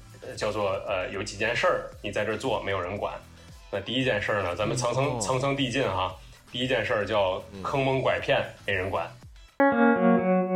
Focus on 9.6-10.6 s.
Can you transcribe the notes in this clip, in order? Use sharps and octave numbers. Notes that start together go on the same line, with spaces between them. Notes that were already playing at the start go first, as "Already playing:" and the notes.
Already playing: C#4
A#3
F#3
F#3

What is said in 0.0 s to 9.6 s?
呃叫做呃，有几件事儿你在这儿做，没有人管。那第一件事儿呢，咱们层层、哦层层递进哈。第一件事儿叫坑蒙拐骗，没人管。